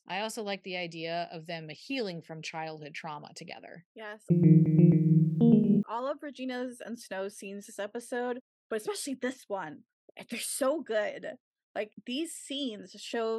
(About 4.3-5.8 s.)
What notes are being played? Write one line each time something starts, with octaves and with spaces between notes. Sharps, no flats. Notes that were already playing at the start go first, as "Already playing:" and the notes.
Already playing: D#3 F3
D#3
D#3
F3
D#3
A#3
G#3
G3